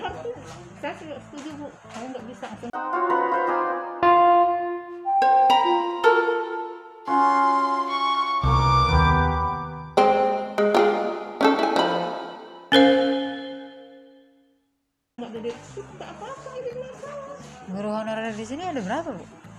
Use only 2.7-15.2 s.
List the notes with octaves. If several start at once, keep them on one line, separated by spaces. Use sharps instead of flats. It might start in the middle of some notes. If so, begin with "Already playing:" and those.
C4 D#4 F#5
F4 F#4 C#5
C#4 B4 F#5 A#5
F4 C5 F5
C4 D#4 D5 G#5
F4
G5
C5
A#5 B5
F4
F#4 A4 A#4
C#4 F4 F#4 C6
C#6
C2 B2 A#3 A#4 D6
D#2 B3 G4
G#3 C4
G#3
F4 G4 G#4
C#4 D#4 A4
E4 G#5
F3 B5
C#4 A#4 C5 F5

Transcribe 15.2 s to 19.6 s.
nggak jadi. Itu nggak apa-apa ini masalah Guru honorer di sini ada berapa, Bu?